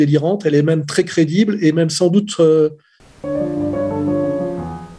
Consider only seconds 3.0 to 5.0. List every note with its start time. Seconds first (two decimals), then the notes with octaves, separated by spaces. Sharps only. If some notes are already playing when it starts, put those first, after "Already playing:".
3.24 D3 C#5
3.35 D5
3.40 F3
3.56 G2 D5
3.73 G2 C#5
3.90 D3 A4
4.07 F3 C#5
4.23 C#3
4.40 F3
4.58 E2